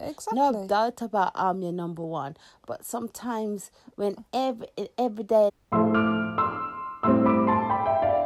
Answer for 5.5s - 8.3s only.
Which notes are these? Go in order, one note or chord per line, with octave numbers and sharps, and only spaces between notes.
A2 F3 A3 C6 E6
D6 F6
C6 E6
A2 G3 C4 C6 E6
B5 D6
A5 C6
G5 B5
E5 G5
D5 F5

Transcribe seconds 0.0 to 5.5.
Exactly. No doubt about I'm your number one. But sometimes when every everyday